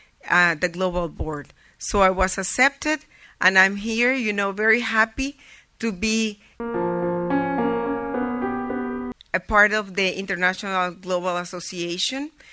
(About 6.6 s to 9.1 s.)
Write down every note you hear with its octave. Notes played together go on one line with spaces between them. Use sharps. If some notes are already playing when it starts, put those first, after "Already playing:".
Already playing: A#3
F3
F3
C#4
A#3
C#4
B3
G4
B3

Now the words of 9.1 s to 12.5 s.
a part of the International Global Association